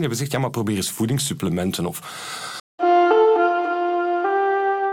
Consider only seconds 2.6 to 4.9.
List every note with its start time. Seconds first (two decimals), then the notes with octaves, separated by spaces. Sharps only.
2.81 F4
3.11 A4
3.38 F4
3.68 F4
4.24 G4